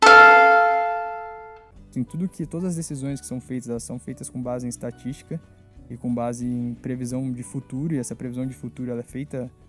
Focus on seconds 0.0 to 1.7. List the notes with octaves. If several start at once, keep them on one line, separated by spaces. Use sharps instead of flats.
A4 F5